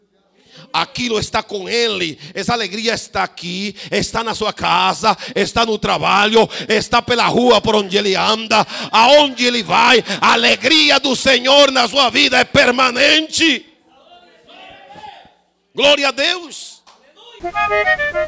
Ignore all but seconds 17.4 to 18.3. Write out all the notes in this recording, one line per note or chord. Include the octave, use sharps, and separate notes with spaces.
F4
F5 G#5 D#6
G#4 D#5
D#5 F#5
D5
F4 D#5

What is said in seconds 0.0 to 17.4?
Aquilo está com ele, essa alegria está aqui, está na sua casa, está no trabalho, está pela rua por onde ele anda, aonde ele vai, a alegria do Senhor na sua vida é permanente. Glória a Deus.